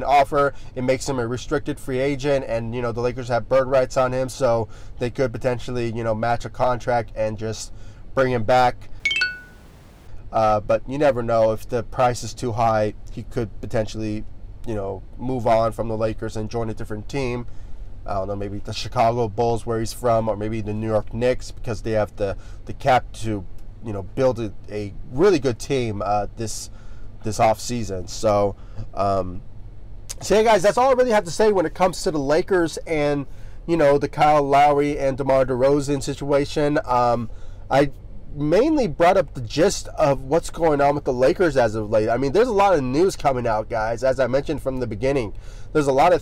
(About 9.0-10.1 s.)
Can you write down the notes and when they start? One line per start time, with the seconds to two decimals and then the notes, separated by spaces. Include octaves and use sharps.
9.05 C#7
9.11 G7
9.16 E7
9.21 F#6